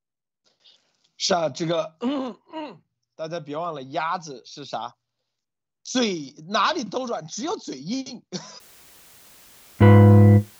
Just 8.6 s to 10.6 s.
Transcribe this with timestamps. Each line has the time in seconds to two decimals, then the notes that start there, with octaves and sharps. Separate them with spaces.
9.81 G#2 F4 B4